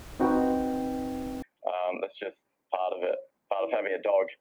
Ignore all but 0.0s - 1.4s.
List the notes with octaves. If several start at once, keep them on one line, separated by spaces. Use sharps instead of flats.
C4 D#4 F#4 B4 G5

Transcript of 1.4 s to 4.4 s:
Um, that's just part of it, part of having a dog.